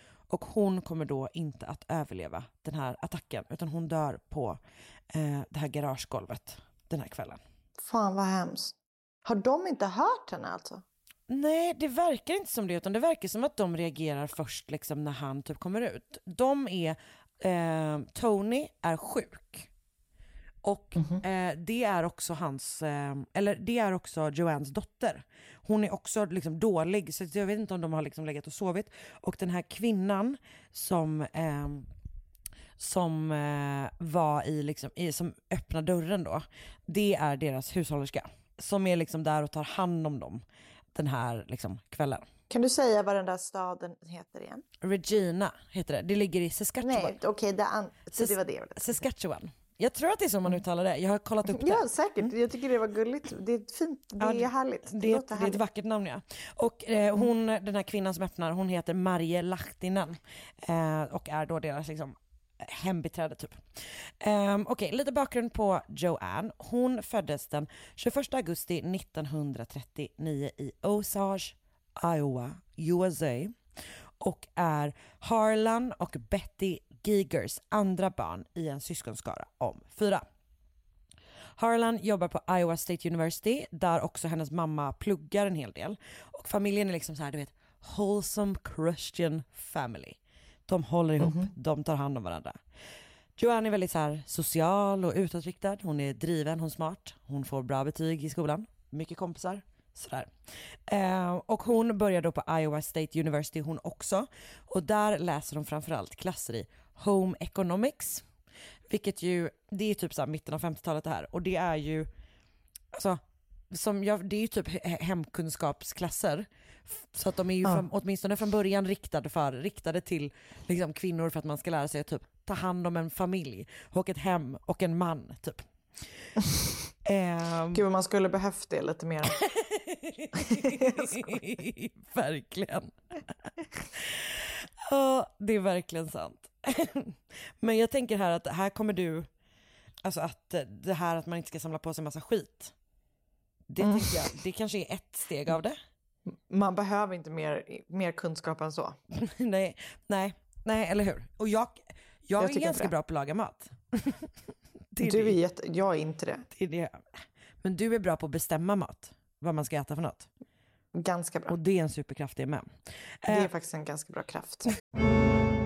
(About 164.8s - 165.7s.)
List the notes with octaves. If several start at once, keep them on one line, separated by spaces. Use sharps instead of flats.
G#1 D#2 C3 A3 A4 C#5